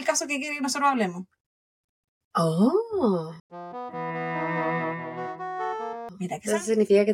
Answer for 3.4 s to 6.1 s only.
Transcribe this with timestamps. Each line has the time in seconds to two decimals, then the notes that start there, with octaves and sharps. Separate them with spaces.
3.51 F3
3.72 B3
3.92 E3 B3
4.14 B3
4.34 D#4
4.54 B3
4.76 B2
4.96 B2
5.17 F#4
5.39 F#4
5.59 A4
5.79 A#3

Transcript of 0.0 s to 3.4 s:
caso que quieres que nosotros hablemos. Oh.